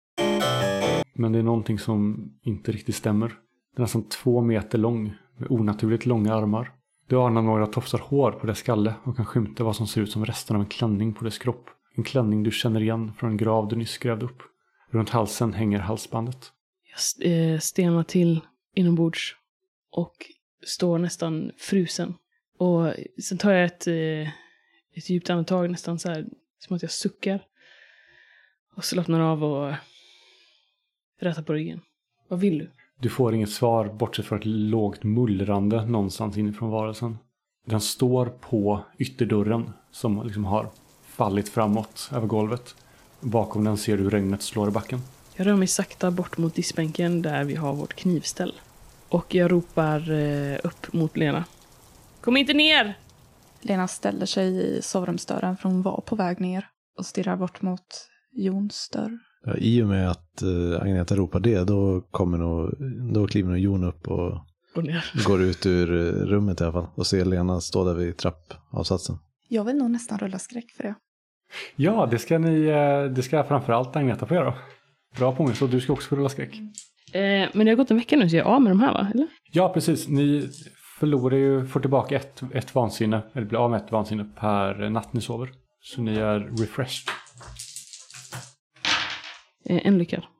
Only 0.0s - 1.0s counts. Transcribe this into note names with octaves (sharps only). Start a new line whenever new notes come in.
G#3 D4 F4
B1 C5 D5 E5 F#5
G2 D5 G#5
F#2 C3 E3 A3 B3 D4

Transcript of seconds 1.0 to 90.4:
men det är någonting som inte riktigt stämmer. Den är nästan två meter lång, med onaturligt långa armar. Du anar några tofsar hår på dess skalle och kan skymta vad som ser ut som resten av en klänning på dess kropp. En klänning du känner igen från en grav du nyss grävde upp. Runt halsen hänger halsbandet. Jag eh, stelnar till inombords och står nästan frusen. Och sen tar jag ett, eh, ett djupt andetag, nästan så här som att jag suckar. Och slappnar av och rätar på ryggen. Vad vill du? Du får inget svar bortsett från ett lågt mullrande någonstans inifrån varelsen. Den står på ytterdörren som liksom har fallit framåt över golvet. Bakom den ser du hur regnet slår i backen. Jag rör mig sakta bort mot diskbänken där vi har vårt knivställ. Och jag ropar eh, upp mot Lena. Kom inte ner! Lena ställer sig i sovrumsdörren, för hon var på väg ner och stirrar bort mot Jons dörr. Ja, I och med att uh, Agneta ropar det, då, kommer nog, då kliver nog Jon upp och Gå ner. går ut ur eh, rummet i alla fall. Och ser Lena stå där vid trappavsatsen. Jag vill nog nästan rulla skräck för det. Ja, det ska ni, eh, det ska framförallt Agneta få göra. Bra påminnelse och du ska också få rulla skräck. Eh, men det har gått en vecka nu så jag är av med de här va? Eller? Ja, precis. Ni förlorar ju, får tillbaka ett, ett vansinne, eller blir av med ett vansinne per natt ni sover. Så ni är refreshed. Eh, en lyckad.